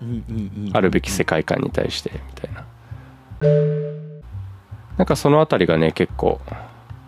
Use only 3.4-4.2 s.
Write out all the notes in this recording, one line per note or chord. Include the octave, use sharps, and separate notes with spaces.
D#3 A4 D5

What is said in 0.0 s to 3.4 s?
あるべき世界観に対してみたいな。